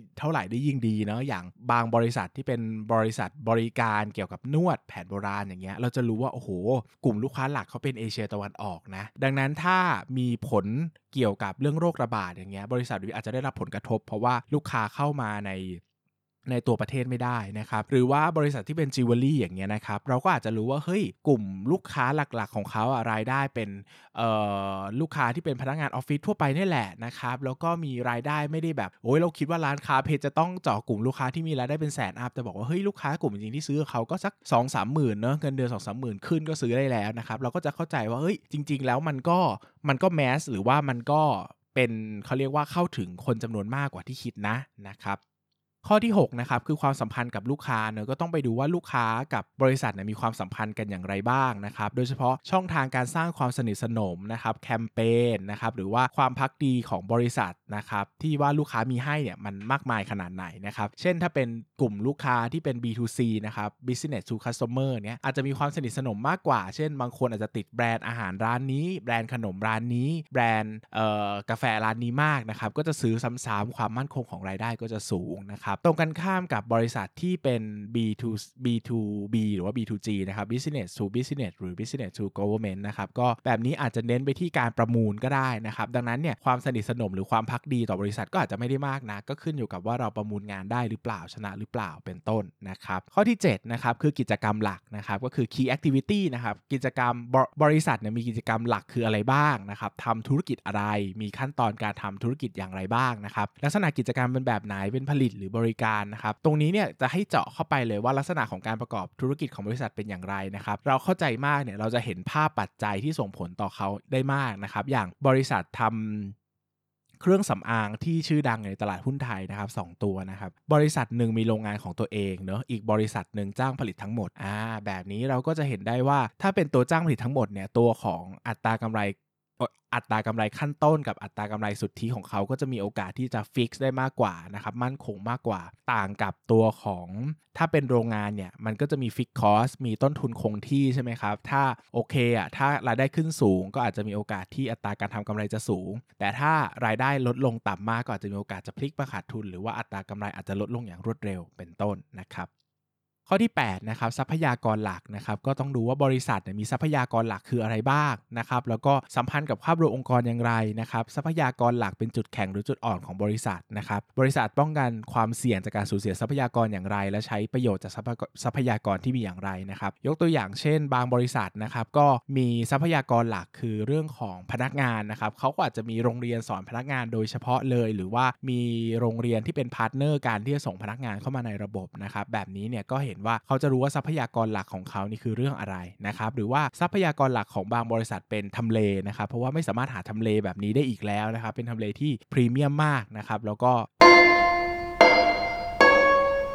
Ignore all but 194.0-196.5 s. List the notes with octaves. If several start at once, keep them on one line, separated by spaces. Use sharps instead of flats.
F4
F5
C#5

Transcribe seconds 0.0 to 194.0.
เท่าไหร่ได้ยิ่งดีเนาะอย่างบางบริษัทที่เป็นบริษัทบริการเกี่ยวกับนวดแผนโบราณอย่างเงี้ยเราจะรู้ว่าโอ้โหกลุ่มลูกค้าหลักเขาเป็นเอเชียตะวันออกนะดังนั้นถ้ามีผลเกี่ยวกับเรื่องโรคระบาดอย่างเงี้ยบริษัทอาจจะได้รับผลกระทบ เพราะว่าลูกค้าเข้ามาในในตัวประเทศไม่ได้นะครับ หรือว่าบริษัทที่เป็นจิวเวลรี่อย่างเงี้ยนะครับ เราก็อาจจะรู้ว่าเฮ้ยกลุ่มลูกค้าหลักๆของเขาอะรายได้เป็น ลูกค้าที่เป็นพนักงานออฟฟิศทั่วไปนี่แหละนะครับ แล้วก็มีรายได้ไม่ได้แบบโอ้ยเราคิดว่าร้านค้าเพชรจะต้องเจาะกลุ่มลูกค้าที่มีรายได้เป็นแสน up แต่บอกว่าเฮ้ยลูกค้ากลุ่มจริงๆที่ซื้อเขาก็สักสองสามหมื่นเนอะเงินเดือนสองสามหมื่นขึ้นก็ซื้อได้แล้วนะครับ เราก็จะเข้าใจว่าเฮ้ยจริง ๆ แล้วมันก็ มันก็แมสหรือว่ามันก็เป็นเขาเรียกว่าเข้าถึงคนจำนวนมากกว่าที่คิดนะนะครับ ข้อที่6นะครับคือความสัมพันธ์กับลูกค้าเนอะก็ต้องไปดูว่าลูกค้ากับบริษัทเนี่ยมีความสัมพันธ์กันอย่างไรบ้างนะครับโดยเฉพาะช่องทางการสร้างความสนิทสนมนะครับแคมเป ญนะครับหรือว่าความพักดีของบริษัทนะครับที่ว่าลูกค้ามีให้เนี่ยมันมากมายขนาดไหนนะครับเช่นถ้าเป็น กลุ่มลูกค้าที่เป็น B2C นะครับ business to customer เนี่ยอาจจะมีความสนิทสนมมากกว่า เช่น บางคนอาจจะติดแบรนด์อาหารร้านนี้ แบรนด์ขนมร้านนี้ แบรนด์ กาแฟร้านนี้มากนะครับก็จะซื้อซ้ำๆความมั่นคงของรายได้ก็จะสูงนะครับตรงกันข้ามกับบริษัทที่เป็น B2 B2B หรือว่า B2G นะครับ business to business หรือ business to government นะครับก็แบบนี้อาจจะเน้นไปที่การประมูลก็ได้นะครับดังนั้นเนี่ยความสนิทสนมหรือความพักดีต่อบริษัทก็อาจจะไม่ได้มากนะก็ขึ้นอยู่กับว่าเราประมูลงานได้หรือเปล่าชนะหรือเปล่าเป็นต้นนะครับข้อที่7นะครับคือกิจกรรมหลักนะครับก็คือ key activity นะครับกิจกรรม บริษัทเนี่ยมีกิจกรรมหลักคืออะไรบ้างนะครับทำธุรกิจอะไรมีขั้นตอนการทำธุรกิจอย่างไรบ้างนะครับลักษณะกิจกรรมเป็นแบบไหนเป็นผลิตหรือบริการนะครับตรงนี้เนี่ยจะให้เจาะเข้าไปเลยว่าลักษณะของการประกอบธุรกิจของบริษัทเป็นอย่างไรนะครับเราเข้าใจมากเนี่ยเราจะเห็นภาพปัจจัยที่ส่งผลต่อเขาได้มากนะครับอย่างบริษัททำเครื่องสำอางที่ชื่อดังในตลาดหุ้นไทยนะครับสตัวนะครับ บริษัทหนึ่งมีโรงงานของตัวเองเนาะอีกบริษัทหนึ่งจ้างผลิตทั้งหมดอ่าแบบนี้เราก็จะเห็นได้ว่าถ้าเป็นตัวจ้างผลิตทั้งหมดเนี่ยตัวของอัตรากำไรอัตรากำไรขั้นต้นกับอัตรากำไรสุทธิของเขาก็จะมีโอกาสที่จะฟิกซ์ได้มากกว่านะครับมั่นคงมากกว่าต่างกับตัวของถ้าเป็นโรงงานเนี่ยมันก็จะมีฟิกคอสมีต้นทุนคงที่ใช่ไหมครับถ้าโอเคอะถ้ารายได้ขึ้นสูง ก็อาจจะมีโอกาสที่อัตราการทำกำไรจะสูง แต่ถ้ารายได้ลดลงต่ำมากก็อาจจะมีโอกาสจะพลิกมาขาดทุน หรือว่าอัตรากำไรอาจจะลดลงอย่างรวดเร็วเป็นต้นนะครับ ข้อที่8นะครับทรัพยากรหลักนะครับก็ต้องดูว่าบริษัทมีทรัพยากรหลักคืออะไรบ้างนะครับแล้วก็สัมพันธ์กับภาพรวมองค์กรอย่างไรนะครับทรัพยากรหลักเป็นจุดแข็งหรือจุดอ่อนของบริษัทนะครับบริษัทป้องกันความเสี่ยงจากการสูญเสียทรัพยากรอย่างไร และใช้ประโยชน์จาก ทรัพยากรที่มีอย่างไรนะครับยกตัวอย่างเช่น บางบริษัทนะครับก็มีทรัพยากรหลักคือเรื่องของพนักงานนะครับเขาก็อาจจะมีโรงเรียนสอนพนักงานโดยเฉพาะเลย หรือว่ามี โรงเรียนที่เป็น partner การที่จะส่งพนักงานเข้ามาในระบบนะครับแบบนี้เนี่ยก็เห็นว่าเขาจะรู้ว่าทรัพยากรหลักของเขานี่คือเรื่องอะไรนะครับหรือว่าทรัพยากรหลักของบางบริษัทเป็นทำเลนะครับเพราะว่าไม่สามารถหาทำเลแบบนี้ได้อีกแล้วนะครับเป็นทำเลที่พรีเมียมมากนะครับแล้วก็